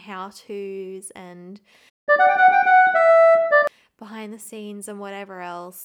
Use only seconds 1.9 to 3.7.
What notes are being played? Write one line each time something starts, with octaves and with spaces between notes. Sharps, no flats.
D5
F#5
G5
F#5
G5
F#5
E5
D5